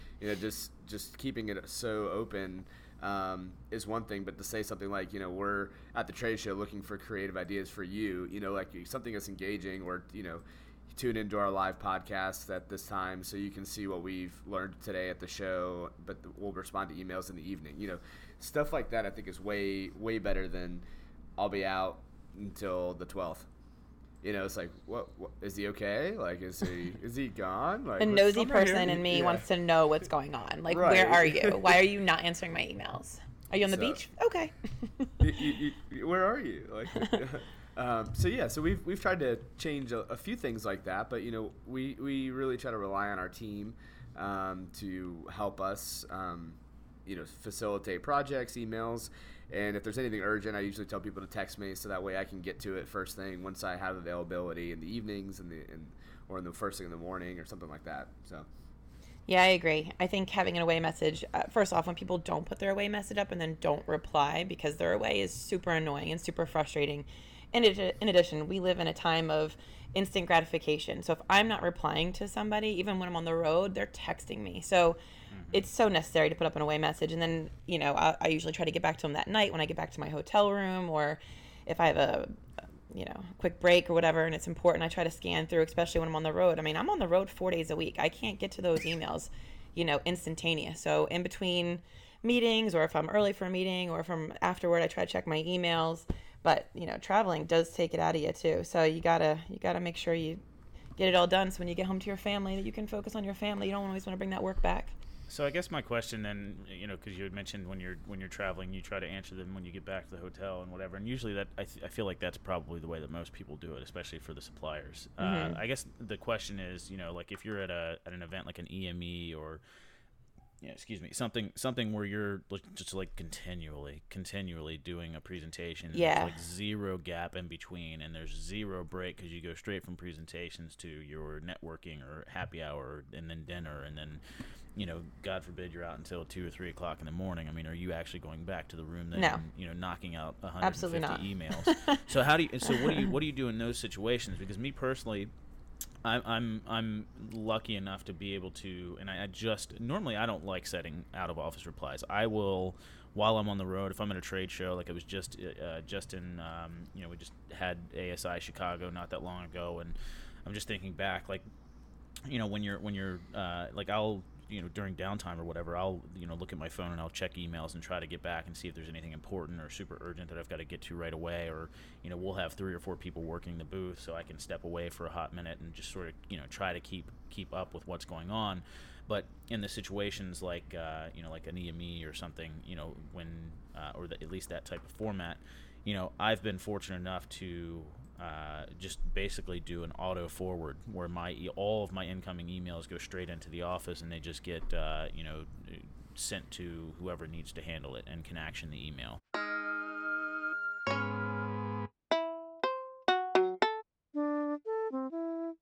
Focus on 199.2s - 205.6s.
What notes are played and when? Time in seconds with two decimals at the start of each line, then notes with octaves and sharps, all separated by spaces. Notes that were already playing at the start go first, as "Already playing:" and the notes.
199.34 G#3 D#4 F6
200.87 G#2 B3 C#4 C#5
202.11 E4
202.64 C5
203.08 F#4
203.35 F#3
203.62 A4
204.14 D4
204.66 A4
204.92 C4
205.11 E4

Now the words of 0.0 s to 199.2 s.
you know, just just keeping it so open um, is one thing. But to say something like, you know, we're at the trade show looking for creative ideas for you. You know, like something that's engaging, or you know. Tune into our live podcast at this time so you can see what we've learned today at the show. But we'll respond to emails in the evening. You know, stuff like that. I think is way way better than I'll be out until the twelfth. You know, it's like, what, what is he okay? Like, is he is he gone? Like, A nosy person in me Yeah. wants to know what's going on. Like, Right. where are you? Why are you not answering my emails? Are you on the So- beach? Okay. You- you- you- where are you? Like, um, so yeah, so we've we've tried to change a, a few things like that, but you know, we we really try to rely on our team um, to help us. Um, you know, facilitate projects, emails, and if there's anything urgent, I usually tell people to text me so that way I can get to it first thing once I have availability in the evenings and the and or in the first thing in the morning or something like that. So. Yeah, I agree. I think having an away message, uh, first off, when people don't put their away message up and then don't reply because they're away is super annoying and super frustrating. In, addi- in addition, we live in a time of instant gratification. So if I'm not replying to somebody, even when I'm on the road, they're texting me. So mm-hmm. it's so necessary to put up an away message. And then, you know, I, I usually try to get back to them that night when I get back to my hotel room or if I have a you know, quick break or whatever, and it's important. I try to scan through, especially when I'm on the road. I mean, I'm on the road four days a week. I can't get to those emails, you know, instantaneous. So in between meetings, or if I'm early for a meeting, or if I'm afterward, I try to check my emails. But you know, traveling does take it out of you too. So you gotta you gotta make sure you get it all done. So when you get home to your family, that you can focus on your family. You don't always want to bring that work back. So I guess my question then, you know, because you had mentioned when you're when you're traveling, you try to answer them when you get back to the hotel and whatever. And usually that I, th- I feel like that's probably the way that most people do it, especially for the suppliers. Uh, I guess the question is, you know, like if you're at a at an event like an EME or yeah, excuse me, something something where you're like, just like continually, continually doing a presentation. Yeah. like zero gap in between, and there's zero break because you go straight from presentations to your networking or happy hour, and then dinner, and then, you know, God forbid you're out until two or three o'clock in the morning. I mean, are you actually going back to the room then? No. and, you know, knocking out 150 Absolutely not. emails. so how do you? So what do you? What do you do in those situations? Because me personally. I'm I'm I'm lucky enough to be able to, and I, I just normally I don't like setting out of office replies. I will while I'm on the road if I'm at a trade show, like it was just uh, just in um, you know we just had ASI Chicago not that long ago, and I'm just thinking back like you know when you're when you're uh, like I'll you know during downtime or whatever I'll you know look at my phone and I'll check emails and try to get back and see if there's anything important or super urgent that I've got to get to right away or you know we'll have three or four people working the booth so I can step away for a hot minute and just sort of you know try to keep keep up with what's going on. But in the situations like uh, you know like an EME or something you know when uh, or the, at least that type of format you know I've been fortunate enough to uh, just basically do an auto forward where my all of my incoming emails go straight into the office and they just get uh, you know sent to whoever needs to handle it and can action the email.